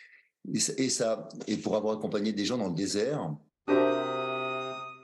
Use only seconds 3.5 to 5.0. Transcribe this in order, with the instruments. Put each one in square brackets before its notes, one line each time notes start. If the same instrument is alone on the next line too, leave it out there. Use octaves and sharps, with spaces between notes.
[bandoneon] C3 [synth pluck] D4 G4 C5 [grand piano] F#4 A#4 E5 [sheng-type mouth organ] D#6